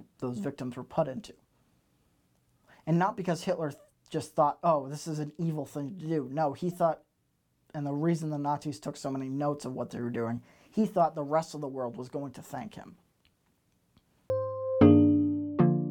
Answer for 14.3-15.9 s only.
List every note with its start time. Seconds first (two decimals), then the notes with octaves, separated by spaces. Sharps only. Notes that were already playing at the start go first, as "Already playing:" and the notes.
Already playing: G#2 C5
14.81 G2 D#3 A#3 D4 D#4 G#4
15.59 D3 F3 A#3 F4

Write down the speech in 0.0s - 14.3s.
those victims were put into. And not because Hitler just thought, oh, this is an evil thing to do. No, he thought, and the reason the Nazis took so many notes of what they were doing, he thought the rest of the world was going to thank him.